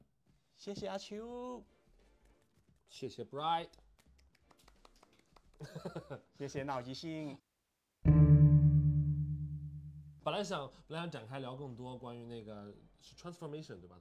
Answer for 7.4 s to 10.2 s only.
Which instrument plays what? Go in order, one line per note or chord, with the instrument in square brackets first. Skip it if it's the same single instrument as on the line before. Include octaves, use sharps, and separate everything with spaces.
[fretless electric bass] D#2 D3